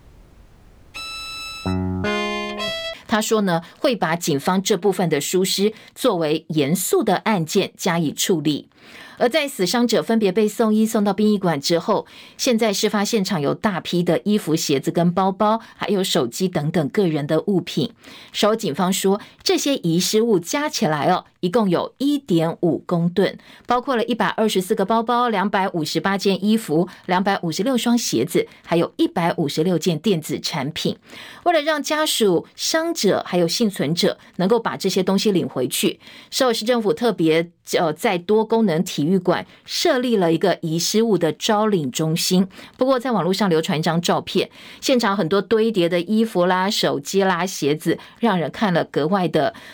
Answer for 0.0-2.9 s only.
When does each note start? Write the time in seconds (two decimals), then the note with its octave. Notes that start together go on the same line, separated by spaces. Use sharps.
0.95 E6
1.66 F#2
2.04 G#3 F4
2.59 E5